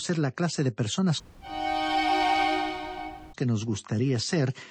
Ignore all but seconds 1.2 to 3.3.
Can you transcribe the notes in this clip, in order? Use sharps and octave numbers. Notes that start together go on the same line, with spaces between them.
D#4 F#4 F#5 G5